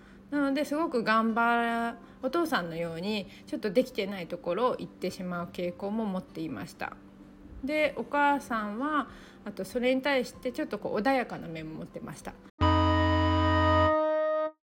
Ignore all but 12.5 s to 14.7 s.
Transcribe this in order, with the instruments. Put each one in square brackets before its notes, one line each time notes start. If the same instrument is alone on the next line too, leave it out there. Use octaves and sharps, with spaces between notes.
[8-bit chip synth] F2 B5 [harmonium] D#4 D#5